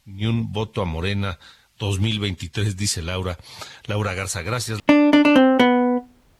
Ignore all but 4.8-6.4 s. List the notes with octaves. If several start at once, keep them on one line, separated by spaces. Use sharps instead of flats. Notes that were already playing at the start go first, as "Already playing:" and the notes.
D4
D4
D4
C4
B3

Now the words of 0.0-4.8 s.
ni un voto a Morena 2023, dice Laura. Laura Garza, gracias